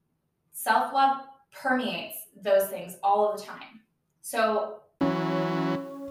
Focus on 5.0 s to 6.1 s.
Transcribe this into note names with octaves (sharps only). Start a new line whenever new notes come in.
E3 F#3 C#4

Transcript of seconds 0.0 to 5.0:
Self love permeates those things all of the time. So,